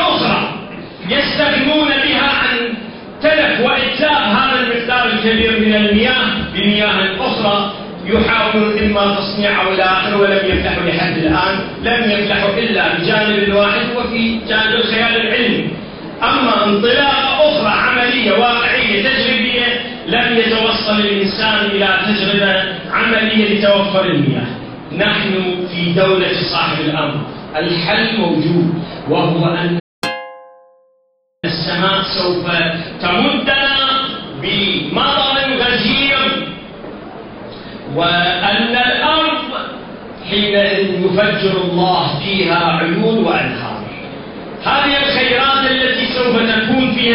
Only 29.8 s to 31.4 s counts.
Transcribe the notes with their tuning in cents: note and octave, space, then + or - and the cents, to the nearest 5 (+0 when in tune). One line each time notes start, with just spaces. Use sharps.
C5 +0 F5 +0 G#5 +0